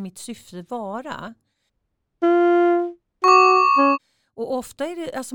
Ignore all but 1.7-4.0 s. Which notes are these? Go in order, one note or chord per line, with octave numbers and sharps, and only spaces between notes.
F4
F#4 C#6 D6
C#4